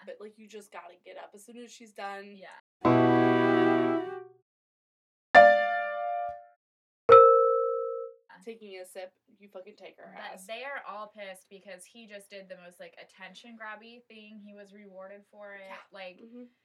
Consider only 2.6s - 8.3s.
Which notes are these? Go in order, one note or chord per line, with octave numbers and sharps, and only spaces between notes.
B2 E4 F#4 G4
D5 F5 A6
A#4 C5 E6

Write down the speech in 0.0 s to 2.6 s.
but like you just gotta get up as soon as she's done Yeah.